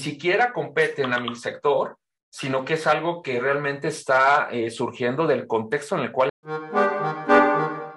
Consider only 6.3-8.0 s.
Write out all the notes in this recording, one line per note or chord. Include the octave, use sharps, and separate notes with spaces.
D#3
G#3 B3 D4 G4
D#3
G#3 B3 D4 G4
D#3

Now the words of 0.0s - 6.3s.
siquiera competen a mi sector, sino que es algo que realmente está eh, surgiendo del contexto en el cual